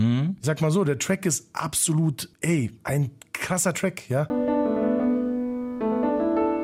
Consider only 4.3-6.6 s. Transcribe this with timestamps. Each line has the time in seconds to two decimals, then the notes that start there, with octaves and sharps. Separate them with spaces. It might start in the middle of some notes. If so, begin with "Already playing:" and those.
Already playing: B3 D4
4.48 D4
4.65 A3
4.76 A3
4.83 B3
5.00 B3
5.81 A3
5.92 B3
6.03 D4
6.20 E4
6.37 A4